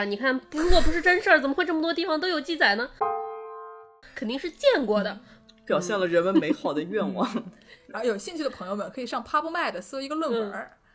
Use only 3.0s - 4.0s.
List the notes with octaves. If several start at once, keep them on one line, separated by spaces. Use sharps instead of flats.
A4 F5 G5 C6 D#6